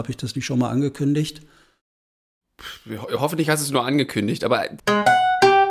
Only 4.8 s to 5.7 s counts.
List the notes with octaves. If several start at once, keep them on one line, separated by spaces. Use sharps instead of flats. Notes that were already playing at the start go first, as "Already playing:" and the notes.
G#3
F#5
G4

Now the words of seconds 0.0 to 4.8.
Habe ich das nicht schon mal angekündigt? Hoffentlich hast du es nur angekündigt, aber